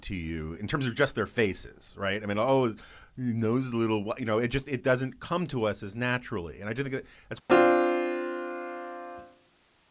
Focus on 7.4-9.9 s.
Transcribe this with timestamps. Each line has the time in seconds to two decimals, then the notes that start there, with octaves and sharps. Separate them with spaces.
7.50 C4 D4 F4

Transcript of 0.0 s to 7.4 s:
to you in terms of just their faces, right? I mean, oh, nose little, you know, it just it doesn't come to us as naturally, and I do think that that's